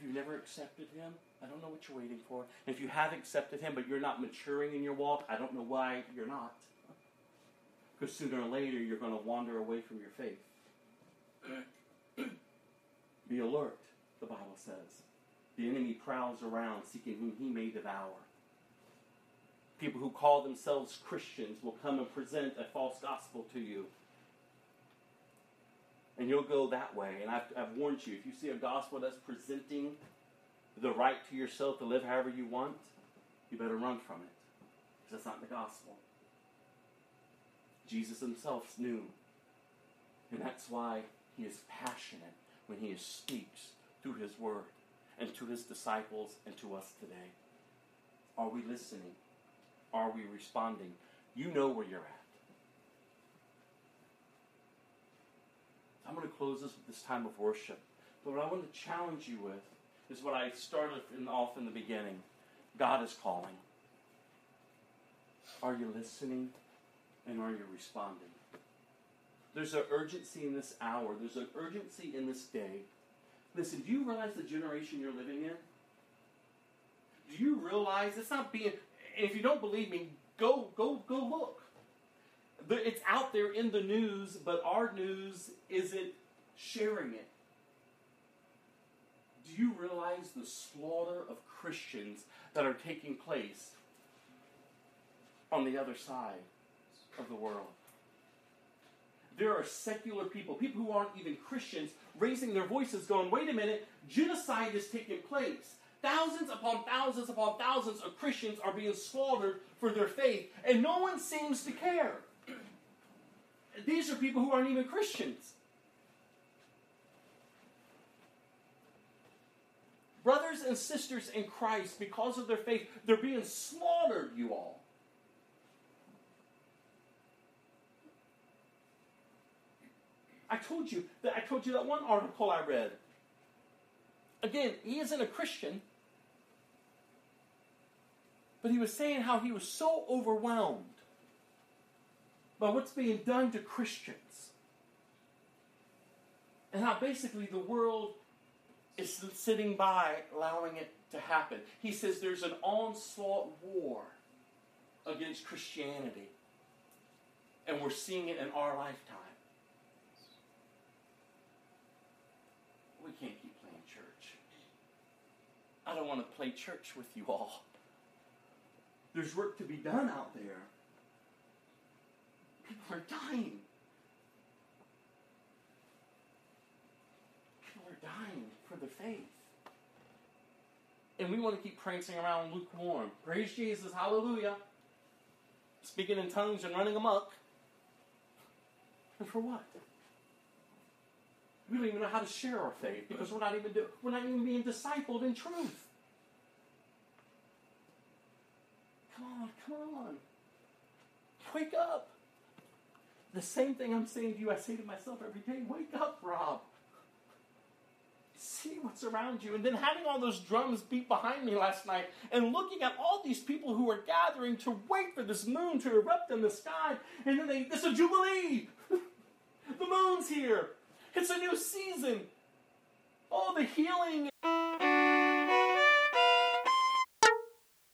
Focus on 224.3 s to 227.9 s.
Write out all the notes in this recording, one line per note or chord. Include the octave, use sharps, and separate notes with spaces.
E4
D4 F#4
F#4 B4
D5
B4 F5
C6
A4 A#4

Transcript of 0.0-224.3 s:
you've never accepted Him, I don't know what you're waiting for. And if you have accepted Him, but you're not maturing in your walk, I don't know why you're not. Because sooner or later, you're going to wander away from your faith. Be alert, the Bible says. The enemy prowls around seeking whom he may devour. People who call themselves Christians will come and present a false gospel to you. And you'll go that way. And I've, I've warned you if you see a gospel that's presenting the right to yourself to live however you want, you better run from it. Because that's not the gospel. Jesus himself knew. And that's why he is passionate when he speaks through his word and to his disciples and to us today. Are we listening? Are we responding? You know where you're at. I'm going to close this with this time of worship. But what I want to challenge you with is what I started in, off in the beginning God is calling. Are you listening and are you responding? There's an urgency in this hour, there's an urgency in this day. Listen, do you realize the generation you're living in? Do you realize it's not being if you don't believe me, go go go look. It's out there in the news, but our news isn't sharing it. Do you realize the slaughter of Christians that are taking place on the other side of the world? There are secular people, people who aren't even Christians, raising their voices, going, wait a minute, genocide is taking place. Thousands upon thousands upon thousands of Christians are being slaughtered for their faith, and no one seems to care. These are people who aren't even Christians. Brothers and sisters in Christ, because of their faith, they're being slaughtered, you all. I told you that I told you that one article I read. Again, he isn't a Christian. But he was saying how he was so overwhelmed by what's being done to Christians. And how basically the world is sitting by allowing it to happen. He says there's an onslaught war against Christianity. And we're seeing it in our lifetime. We can't keep playing church. I don't want to play church with you all. There's work to be done out there. People are dying. People are dying for the faith. And we want to keep prancing around lukewarm. Praise Jesus, hallelujah. Speaking in tongues and running amok. And for what? We don't even know how to share our faith because we're not even do, we're not even being discipled in truth. Come on, come on. Wake up. The same thing I'm saying to you, I say to myself every day wake up, Rob. See what's around you. And then having all those drums beat behind me last night and looking at all these people who are gathering to wait for this moon to erupt in the sky. And then they, it's a jubilee. the moon's here. It's a new season. All the healing